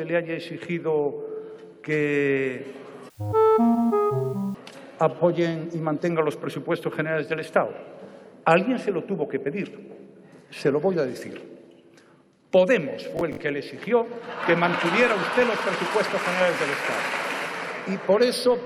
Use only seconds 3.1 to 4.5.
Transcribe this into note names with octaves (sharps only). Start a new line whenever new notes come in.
G#2
A4
A#3
A#3
G#4
C3
G3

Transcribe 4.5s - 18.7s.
apoyen y mantengan los presupuestos generales del Estado? Alguien se lo tuvo que pedir. Se lo voy a decir. Podemos fue el que le exigió que mantuviera usted los presupuestos generales del Estado. Y por eso